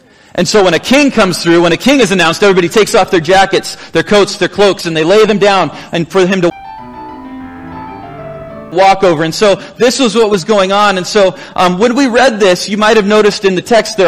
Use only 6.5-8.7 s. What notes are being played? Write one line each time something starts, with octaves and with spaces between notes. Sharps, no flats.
G5
A5
B2 B5
B1 A5
C4 B5
C4
F2
E3
B5
A1 A5
G2 G5
D3 F5
G1 E5
A1 E5
A3 D5